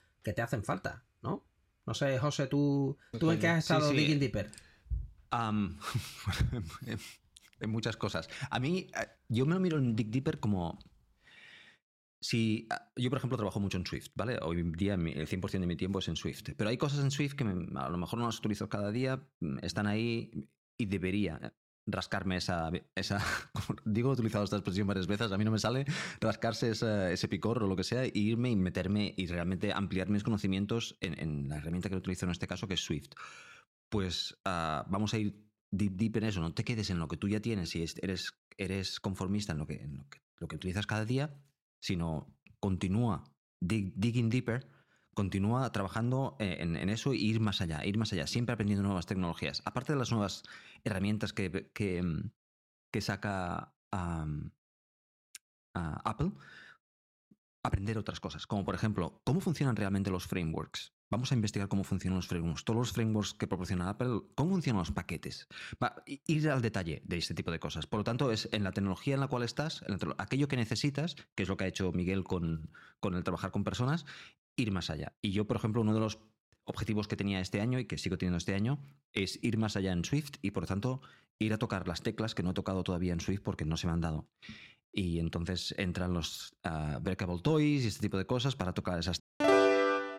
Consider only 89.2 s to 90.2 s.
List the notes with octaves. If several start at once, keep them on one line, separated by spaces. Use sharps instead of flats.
D4 G4 B4 E5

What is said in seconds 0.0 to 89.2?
que te hacen falta, ¿no? No sé, José, tú, ¿tú en qué has estado digging deeper? en muchas cosas. A mí, eh, yo me lo miro en Dig Deeper como si ah, yo, por ejemplo, trabajo mucho en Swift, ¿vale? Hoy en día el 100% de mi tiempo es en Swift. Pero hay cosas en Swift que a lo mejor no las utilizo cada día, mm, están ahí y debería rascarme esa... esa digo, he utilizado esta expresión varias veces, a mí no me sale rascarse ese picor o lo que sea, e irme y meterme y realmente ampliar mis conocimientos en, la herramienta que utilizo en este caso, que es Swift. Pues ah, vamos a ir deep, deep en eso, no te quedes en lo que tú ya tienes y eres, eres conformista en lo que, en lo que, lo que utilizas cada día, sino continúa digging deeper, continúa trabajando eh, en, eso e ir más allá, ir más allá, siempre aprendiendo nuevas tecnologías. Aparte de las nuevas herramientas que, que, saca Apple, aprender otras cosas, como por ejemplo, cómo funcionan realmente los frameworks. Vamos a investigar cómo funcionan los frameworks, todos los frameworks que proporciona Apple, cómo funcionan los paquetes. ir al detalle de este tipo de cosas. Por lo tanto, es en la tecnología en la cual estás, aquello que necesitas, que es lo que ha hecho Miguel con, con el trabajar con personas, ir más allá. Y yo, por ejemplo, uno de los objetivos que tenía este año y que sigo teniendo este año es ir más allá en Swift y por lo tanto ir a tocar las teclas que no he tocado todavía en Swift porque no se me han dado. Y entonces entran los uh, breakable toys y este tipo de cosas para tocar esas